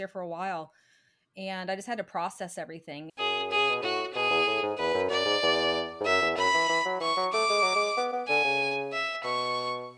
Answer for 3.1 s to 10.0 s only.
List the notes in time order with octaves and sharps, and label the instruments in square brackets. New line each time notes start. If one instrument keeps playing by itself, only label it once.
[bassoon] F#2 [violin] G#4
[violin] G#4
[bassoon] C#3
B2
[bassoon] A2 [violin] F#4
[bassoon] B2 [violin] G#4
[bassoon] E2
A2
G#2
[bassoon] E2 [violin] B4
[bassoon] F#2
[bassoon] F#2 [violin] D5
[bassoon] G#2
E2
G#2
[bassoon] F#2 [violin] E5
[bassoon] E2
[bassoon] F#2 [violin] B5
[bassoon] E3
E3
F#3
[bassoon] E3 [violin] C#6
[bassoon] F#3
[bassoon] A3 [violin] D6
[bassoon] G#3
F#3
G#3
B3
B3
[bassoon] D3 [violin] G#5
[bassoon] C#3
[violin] E5
[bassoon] B2 [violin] C#6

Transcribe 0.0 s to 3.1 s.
there for a while, and I just had to process everything.